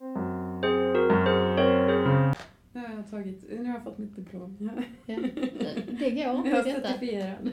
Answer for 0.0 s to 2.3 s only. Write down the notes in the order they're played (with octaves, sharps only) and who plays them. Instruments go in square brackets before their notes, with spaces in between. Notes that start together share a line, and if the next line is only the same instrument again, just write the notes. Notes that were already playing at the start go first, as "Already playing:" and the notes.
Already playing: [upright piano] C4
F#2
[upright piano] C4 [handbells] G#4 C5
[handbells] F#4 A#4
[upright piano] F#2
[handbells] G#4 C5
[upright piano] C4 [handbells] A#4 C#5
[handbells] G#4 C5
[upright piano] C#3